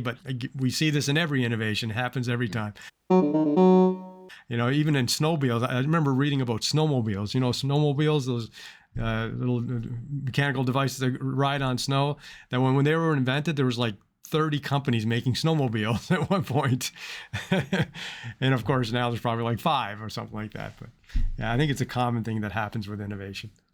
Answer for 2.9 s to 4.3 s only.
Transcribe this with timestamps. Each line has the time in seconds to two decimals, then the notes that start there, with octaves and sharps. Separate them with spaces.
3.10 F#3
3.22 D3
3.33 D#3
3.45 D3
3.57 F#3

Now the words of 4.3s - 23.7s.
You know, even in snowmobiles. I remember reading about snowmobiles. You know, snowmobiles, those uh, little uh, mechanical devices that ride on snow. That when when they were invented, there was like 30 companies making snowmobiles at one point. and of course, now there's probably like five or something like that. But yeah, I think it's a common thing that happens with innovation.